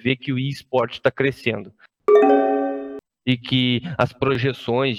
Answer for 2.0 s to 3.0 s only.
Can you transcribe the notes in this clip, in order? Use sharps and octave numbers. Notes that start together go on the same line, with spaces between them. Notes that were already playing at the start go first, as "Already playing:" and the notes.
G#4
E5
C#4
C#5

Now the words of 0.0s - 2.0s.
vê que o esporte está crescendo